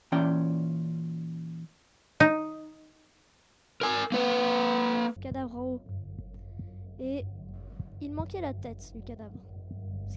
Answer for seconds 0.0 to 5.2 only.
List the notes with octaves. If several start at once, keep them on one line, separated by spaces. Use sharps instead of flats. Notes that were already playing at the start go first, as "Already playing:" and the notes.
A#2 E3 C#4 D5 G5
D#4
A#4 G#5
A#3 B4